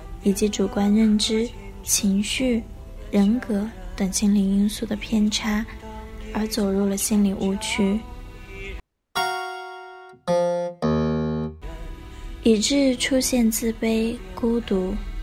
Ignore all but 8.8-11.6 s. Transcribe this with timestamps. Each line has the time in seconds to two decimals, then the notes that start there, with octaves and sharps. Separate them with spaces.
9.16 F#4 F5 A#5 C#6
10.28 F3
10.83 D#2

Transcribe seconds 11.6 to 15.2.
以致出现自卑、孤独、